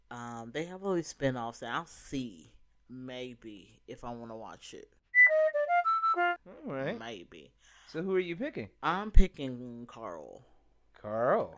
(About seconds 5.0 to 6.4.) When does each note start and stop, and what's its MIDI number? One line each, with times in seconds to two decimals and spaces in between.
5.14 5.26 95
5.28 5.47 75
5.54 5.64 74
5.68 5.79 77
5.85 6.00 88
6.02 6.12 88
6.15 6.31 65